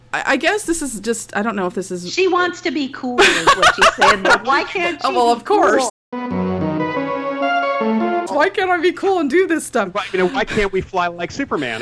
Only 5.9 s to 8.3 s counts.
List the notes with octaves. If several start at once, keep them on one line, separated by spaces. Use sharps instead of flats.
B3
F#2
D#3
B4
C#4
F5
C#5
A3
F4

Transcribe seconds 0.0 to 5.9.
I, I guess this is just I don't know if this is. she wants to be cool is what she's saying but why can't oh, she Oh, well, of course.